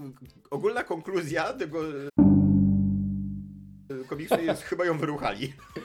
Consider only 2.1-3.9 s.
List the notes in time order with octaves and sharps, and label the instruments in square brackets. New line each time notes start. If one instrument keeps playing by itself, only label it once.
[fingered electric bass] G1 G3 C#4 D4